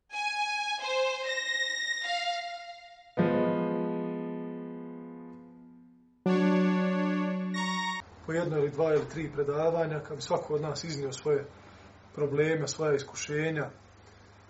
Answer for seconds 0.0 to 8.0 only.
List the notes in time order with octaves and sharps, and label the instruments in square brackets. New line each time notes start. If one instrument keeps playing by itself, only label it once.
[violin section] G#5
C5
A#6
F5
[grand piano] F3 G#3 B3
[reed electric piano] F#3 [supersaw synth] D4 C#5
[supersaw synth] A#5 C#6 A#6